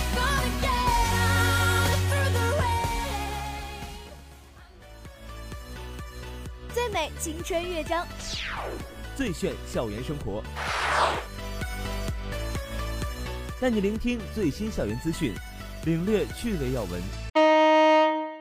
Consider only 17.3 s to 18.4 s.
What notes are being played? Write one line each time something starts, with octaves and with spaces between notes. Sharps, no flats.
D#4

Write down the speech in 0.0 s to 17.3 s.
最美青春乐章。最炫校园生活，带你聆听最新校园资讯，领略趣味要闻。